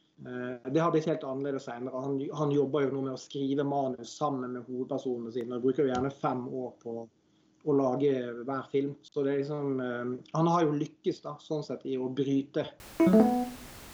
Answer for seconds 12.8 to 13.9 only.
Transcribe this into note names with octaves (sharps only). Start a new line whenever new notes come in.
E4
F#3
A3
B3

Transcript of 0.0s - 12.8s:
eh, det har blitt helt annerledes senere. Han, han, jobber jo nå med å skrive manus sammen med hovedpersonene sine. og Bruker jo gjerne fem år på å lage hver film. Så det er liksom, eh, Han har jo lykkes da, sånn sett i å bryte